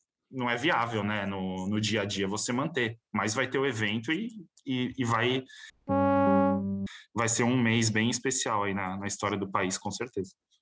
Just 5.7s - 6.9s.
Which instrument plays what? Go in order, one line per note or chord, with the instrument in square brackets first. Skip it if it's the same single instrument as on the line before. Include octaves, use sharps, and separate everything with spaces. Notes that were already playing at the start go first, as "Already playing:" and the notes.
[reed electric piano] G2 G3 [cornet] C#4
[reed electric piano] G3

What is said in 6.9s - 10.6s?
vai ser um mês bem especial aí na, na história do país, com certeza.